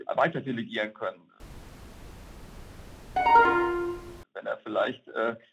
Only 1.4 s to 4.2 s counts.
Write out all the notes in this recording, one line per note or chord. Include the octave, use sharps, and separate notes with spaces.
F#5
A#5
A#4
F4